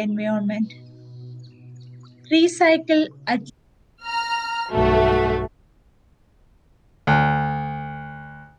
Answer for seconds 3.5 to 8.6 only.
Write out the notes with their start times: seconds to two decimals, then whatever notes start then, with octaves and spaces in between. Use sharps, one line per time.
4.04 A#5 F6
4.70 B1 G2 A3 F#4
7.07 D2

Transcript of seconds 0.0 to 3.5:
environment. Recycle at